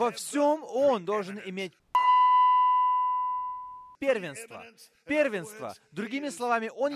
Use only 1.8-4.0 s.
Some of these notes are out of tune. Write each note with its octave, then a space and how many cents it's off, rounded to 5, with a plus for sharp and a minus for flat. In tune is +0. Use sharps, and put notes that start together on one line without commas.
B5 +20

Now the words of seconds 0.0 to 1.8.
во всем Он должен иметь